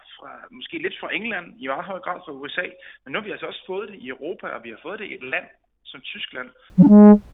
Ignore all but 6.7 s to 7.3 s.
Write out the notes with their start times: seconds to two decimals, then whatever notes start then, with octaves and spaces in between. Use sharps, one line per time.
6.78 F#3
6.83 D4
6.88 G#3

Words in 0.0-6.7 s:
fra, måske lidt fra England, i meget høj grad fra USA, men nu har vi altså også fået det i Europa, og vi har fået det i et land som Tyskland,